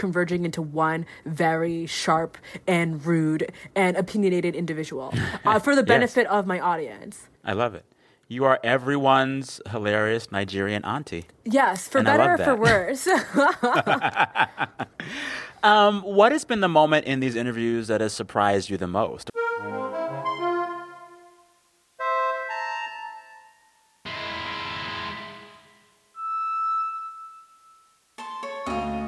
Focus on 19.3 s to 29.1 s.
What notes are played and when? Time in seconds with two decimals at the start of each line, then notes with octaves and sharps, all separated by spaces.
19.36 A#4
19.57 G#2
19.70 C4
19.92 E4
20.09 C#3
20.25 C6
20.39 F4
22.00 C5 E5
22.49 A5 A#5
24.06 G#3 E4
26.17 E6
28.18 A5 C6
28.43 C#5
28.66 D2 D#5 F5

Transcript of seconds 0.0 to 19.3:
converging into one very sharp and rude and opinionated individual uh, for the benefit yes. of my audience. I love it. You are everyone's hilarious Nigerian auntie. Yes, for and better or for worse. um, what has been the moment in these interviews that has surprised you the most,